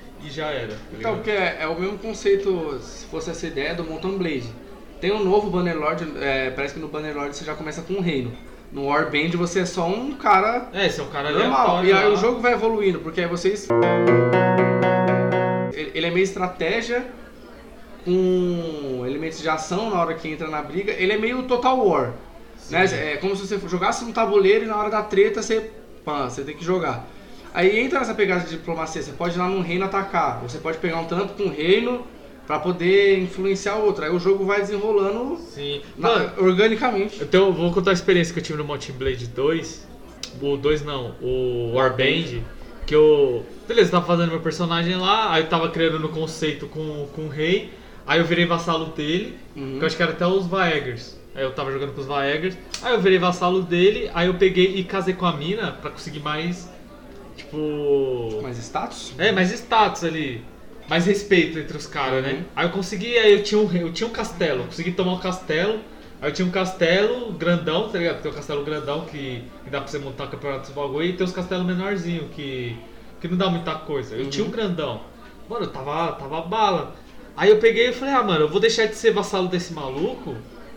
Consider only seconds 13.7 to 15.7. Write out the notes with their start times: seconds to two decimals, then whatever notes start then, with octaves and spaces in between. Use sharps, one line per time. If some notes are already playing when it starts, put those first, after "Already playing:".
Already playing: A#2
13.82 F3
14.07 B2
14.33 F#3
14.58 B2
14.82 F#3
15.08 B2
15.32 F#3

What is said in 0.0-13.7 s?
e já era. Tá Então, porque é, é o mesmo conceito, se fosse essa ideia do Mountain Blade. Tem um novo Bannerlord, é, parece que no Bannerlord você já começa com um reino. No Warband você é só um cara É, esse é um cara normal. E aí lá. o jogo vai evoluindo, porque aí vocês.